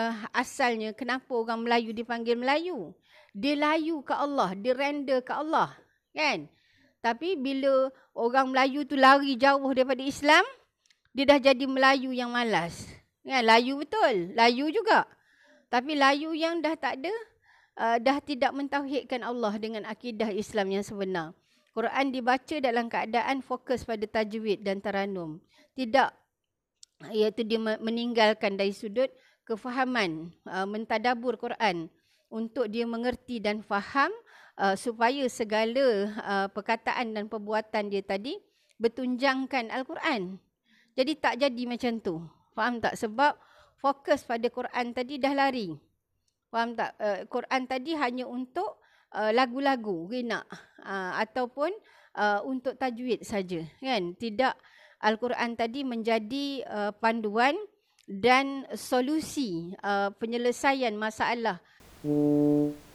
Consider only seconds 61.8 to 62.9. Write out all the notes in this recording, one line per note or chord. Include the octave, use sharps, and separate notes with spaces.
D3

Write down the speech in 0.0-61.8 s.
asalnya kenapa orang Melayu dipanggil Melayu. Dia layu ke Allah. Dia render ke Allah. Kan? Tapi bila orang Melayu tu lari jauh daripada Islam, dia dah jadi Melayu yang malas. Ya, layu betul. Layu juga. Tapi layu yang dah tak ada, uh, dah tidak mentauhidkan Allah dengan akidah Islam yang sebenar. Quran dibaca dalam keadaan fokus pada tajwid dan taranum. Tidak iaitu dia meninggalkan dari sudut kefahaman, uh, mentadabur Quran untuk dia mengerti dan faham uh, supaya segala uh, perkataan dan perbuatan dia tadi bertunjangkan Al-Quran. Jadi tak jadi macam tu. Faham tak? Sebab fokus pada Quran tadi dah lari. Faham tak? Uh, Quran tadi hanya untuk uh, lagu-lagu, rina uh, ataupun uh, untuk tajwid saja, kan? Tidak Al-Quran tadi menjadi uh, panduan dan solusi uh, penyelesaian masalah